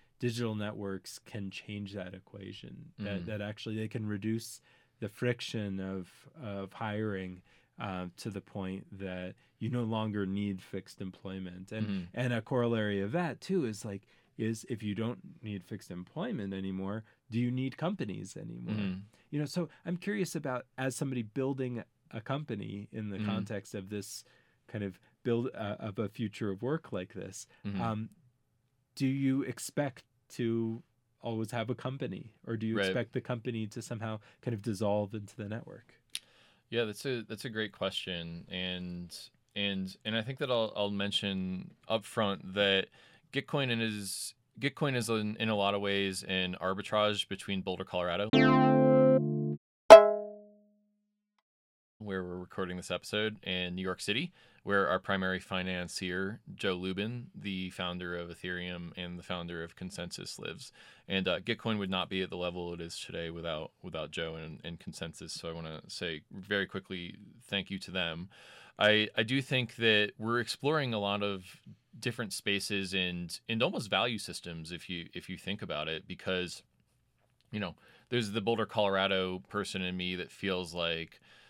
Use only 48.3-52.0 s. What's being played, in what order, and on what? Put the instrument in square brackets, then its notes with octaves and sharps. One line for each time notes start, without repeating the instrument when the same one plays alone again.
[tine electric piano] D3 A3 F4 [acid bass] C4
[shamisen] G#3 E5